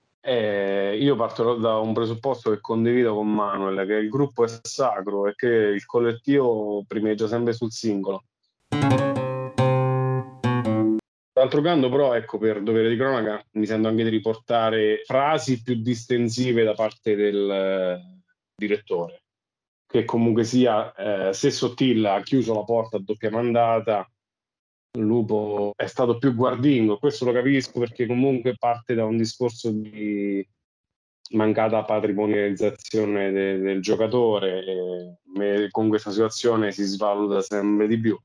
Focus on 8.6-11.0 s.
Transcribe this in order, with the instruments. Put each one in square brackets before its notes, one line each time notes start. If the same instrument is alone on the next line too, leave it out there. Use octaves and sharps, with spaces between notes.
[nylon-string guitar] D3
C#3
C3
C#3
C3
C3
B2
A2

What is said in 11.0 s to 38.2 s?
D'altro canto, però, ecco, per dovere di cronaca, mi sento anche di riportare frasi più distensive da parte del eh, direttore, che comunque sia, eh, se Sottilla ha chiuso la porta a doppia mandata, Lupo è stato più guardingo, questo lo capisco perché comunque parte da un discorso di mancata patrimonializzazione de- del giocatore e con questa situazione si svaluta sempre di più